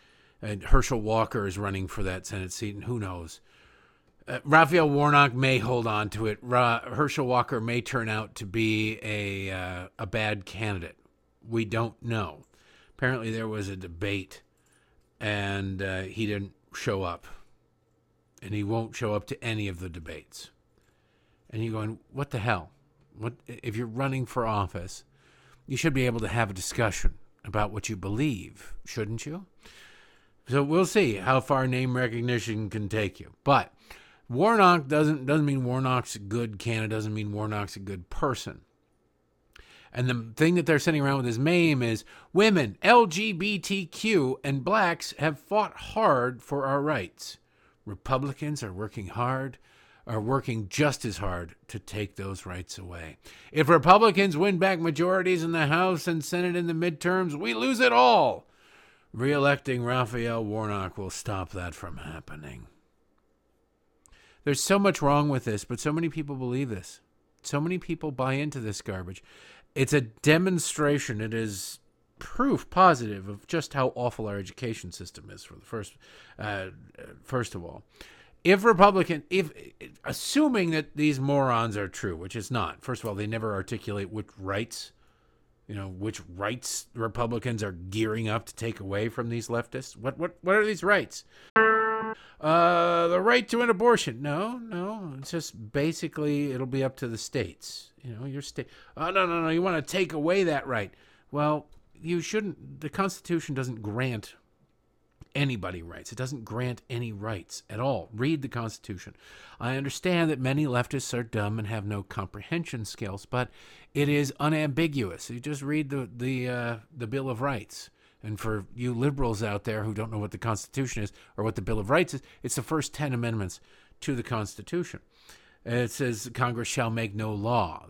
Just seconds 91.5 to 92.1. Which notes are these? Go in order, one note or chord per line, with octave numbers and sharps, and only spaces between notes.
A3